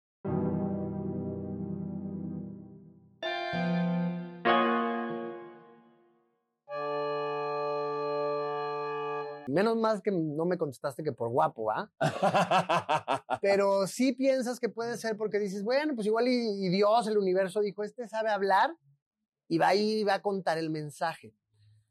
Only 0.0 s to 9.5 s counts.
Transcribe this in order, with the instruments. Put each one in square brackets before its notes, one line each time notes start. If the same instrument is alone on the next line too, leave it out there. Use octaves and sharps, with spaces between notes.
[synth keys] F#2 B2 D#3 E3 G3
[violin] F4 G5 [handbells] E5
[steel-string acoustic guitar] F3 B3
[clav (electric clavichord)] A#3 F4 C#5 D#5 F#5 G#5
[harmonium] D3 D5 G#5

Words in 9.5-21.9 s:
Menos más que no me contestaste que por guapo, ¿ah? Pero sí piensas que puede ser porque dices, bueno, pues igual y, y Dios, el universo dijo, este sabe hablar y va a ir y va a contar el mensaje.